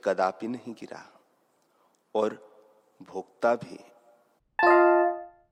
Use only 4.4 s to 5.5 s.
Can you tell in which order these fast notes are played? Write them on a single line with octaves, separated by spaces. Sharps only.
A5 F4 D#5 F5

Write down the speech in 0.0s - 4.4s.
कदापि नहीं गिरा और भोक्ता भी